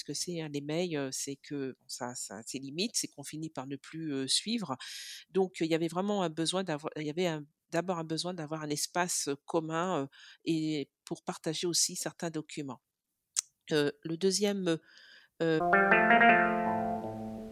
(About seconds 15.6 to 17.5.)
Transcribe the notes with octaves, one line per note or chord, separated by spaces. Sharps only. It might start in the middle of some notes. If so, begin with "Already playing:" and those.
Already playing: F3
G3
F3 A3
A#3
A#3
F3 A3
A2
A2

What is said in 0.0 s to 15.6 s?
ce que c'est hein, les mails, c'est que ça, ça c'est limite, c'est qu'on finit par ne plus suivre. Donc il y avait vraiment un besoin d'avoir, il y avait un d'abord un besoin d'avoir un espace commun et pour partager aussi certains documents. le deuxième